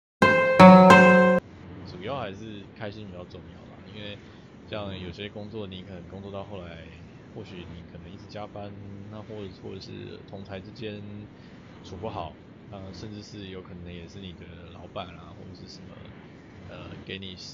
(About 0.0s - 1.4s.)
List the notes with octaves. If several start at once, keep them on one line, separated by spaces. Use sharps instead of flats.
C5
F#3
C5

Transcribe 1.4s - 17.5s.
主要还是开心比较重要啦。因为像有些工作，你可能工作到后来，或许你可能一直加班，那或者或者是同台之间处不好。呃，甚至是有可能也是你的老板啊，或者是什么，呃，给你